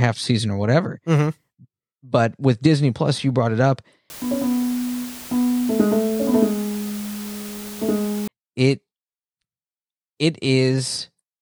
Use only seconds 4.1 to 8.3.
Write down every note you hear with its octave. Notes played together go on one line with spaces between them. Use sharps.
B3
C#4
B3
B3
A3
G#3
A3
C#4
B3
A3
G#3
A3
G#3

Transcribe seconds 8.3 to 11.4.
It it is